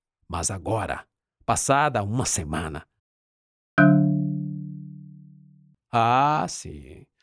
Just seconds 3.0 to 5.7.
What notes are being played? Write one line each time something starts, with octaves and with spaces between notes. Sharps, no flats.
D3 F#3 D4 E5 E6 F#6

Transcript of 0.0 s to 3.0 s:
Mas agora Passada uma semana,